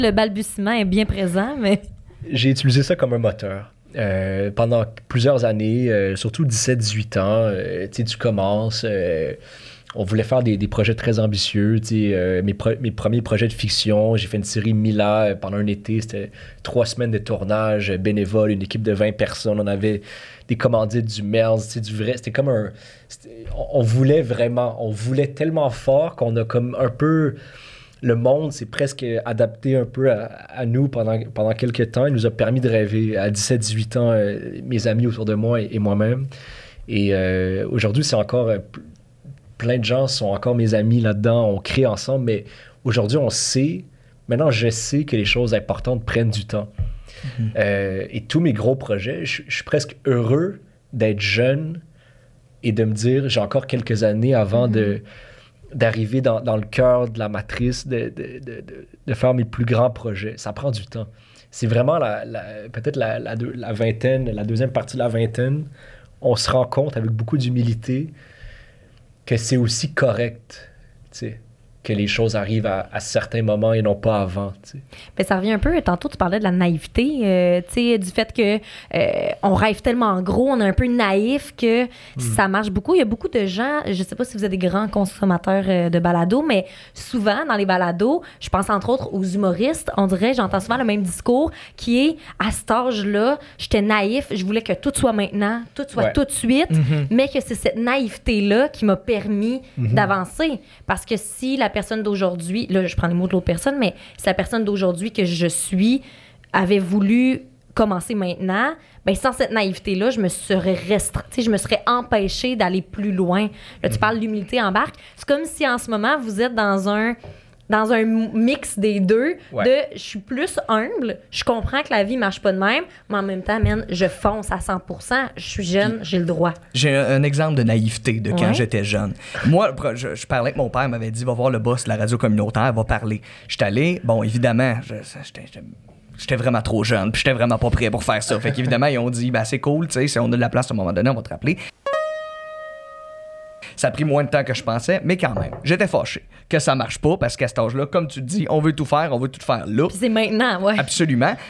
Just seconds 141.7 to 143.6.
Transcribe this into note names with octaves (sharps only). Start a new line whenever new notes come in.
C#5
D#5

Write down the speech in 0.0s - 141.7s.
Le balbutiement est bien présent, mais J'ai utilisé ça comme un moteur. Euh, pendant plusieurs années, euh, surtout 17-18 ans, euh, tu commences. euh, on voulait faire des, projets très ambitieux. mes, premiers projets de fiction, j'ai fait une série Mila pendant un été. C'était trois semaines de tournage bénévole, une équipe de 20 personnes. On avait des commandites du sais, du vrai. C'était comme un. on voulait vraiment, on voulait tellement fort qu'on a comme un peu le monde s'est presque adapté un peu à, à nous pendant, pendant quelques temps. Il nous a permis de rêver à 17-18 ans, euh, mes amis autour de moi et, et moi-même. Et euh, aujourd'hui, c'est encore. euh, plein de gens sont encore mes amis là-dedans. On crée ensemble, mais aujourd'hui, on sait. Maintenant, je sais que les choses importantes prennent du temps. Euh, et tous mes gros projets, je, je suis presque heureux d'être jeune et de me dire j'ai encore quelques années avant de d'arriver dans, dans le cœur de la matrice, de, de, de, de- faire mes plus grands projets. Ça prend du temps. C'est vraiment la, la- peut-être la, la, vingtaine, la deuxième partie de la vingtaine, on se rend compte avec beaucoup d'humilité que c'est aussi correct, tu sais, que les choses arrivent à, à certains moments et non pas avant. Ben, ça revient un peu, tantôt tu parlais de la naïveté, euh, du fait que euh, on rêve tellement gros, on est un peu naïf que ça marche beaucoup. Il y a beaucoup de gens, je sais pas si vous êtes des grands consommateurs euh, de balados, mais souvent dans les balados, je pense entre autres aux humoristes, on dirait, j'entends souvent le même discours qui est à cet âge-là, j'étais naïf, je voulais que tout soit maintenant, tout soit Ouais. tout de suite, mais que c'est cette naïveté-là qui m'a permis d'avancer. Parce que si la personne d'aujourd'hui, là, je prends les mots de l'autre personne, mais si la personne d'aujourd'hui que je suis avait voulu commencer maintenant, ben sans cette naïveté-là, je me serais restreint, je me serais empêchée d'aller plus loin. Là, tu parles d'humilité en barque. C'est comme si en ce moment, vous êtes dans un dans un mix des deux Ouais. de je suis plus humble, je comprends que la vie marche pas de même, mais en même temps, man, je fonce à 100%, je suis jeune, j'ai le droit. J'ai un, un exemple de naïveté de quand Ouais. j'étais jeune. Moi, je, je parlais avec mon père, il m'avait dit va voir le boss de la radio communautaire, va parler. J'étais allé, bon, évidemment, je- j'étais- j'étais vraiment trop jeune, puis j'étais vraiment pas prêt pour faire ça. Fait qu'évidemment, ils ont dit ben c'est cool, tu sais, si on a de la place à un moment donné, on va te rappeler.